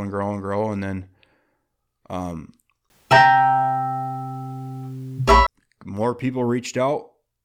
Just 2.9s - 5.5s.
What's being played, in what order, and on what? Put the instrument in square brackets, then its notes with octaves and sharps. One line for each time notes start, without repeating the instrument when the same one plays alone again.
[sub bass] C3 [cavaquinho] E5 G5 A#5
[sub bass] A#1 [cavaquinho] C#5 E5 B5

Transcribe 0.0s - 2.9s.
and grow and grow. And then, um,